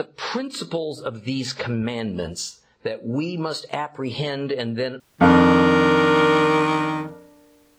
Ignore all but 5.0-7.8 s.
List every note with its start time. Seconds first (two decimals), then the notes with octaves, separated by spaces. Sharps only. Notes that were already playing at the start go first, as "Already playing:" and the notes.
5.21 F2 D#3 D4 A#4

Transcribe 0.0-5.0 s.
principles of these commandments that we must apprehend and then